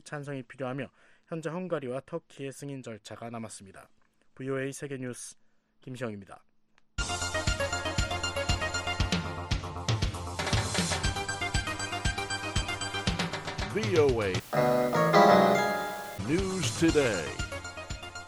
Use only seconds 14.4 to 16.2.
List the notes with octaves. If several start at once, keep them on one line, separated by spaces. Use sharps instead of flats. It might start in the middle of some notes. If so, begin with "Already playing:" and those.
D2 B2
A1 A#4 C#5
F3 G3 G#3 C#4 E4 G4
C2 G2 F#3 G#3
F5 G#5